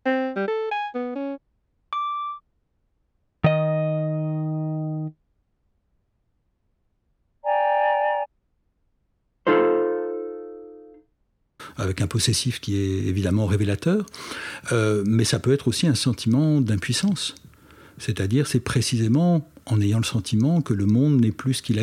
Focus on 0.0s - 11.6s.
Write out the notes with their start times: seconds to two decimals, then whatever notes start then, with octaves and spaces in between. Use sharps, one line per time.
0.06 C4
0.36 G3
0.47 A4
0.71 G#5
0.94 B3
1.15 C#4
1.93 D6
3.44 D#3 D#5
7.44 D5 G5 G#5 A#5
9.47 D#4 F4 A4 C5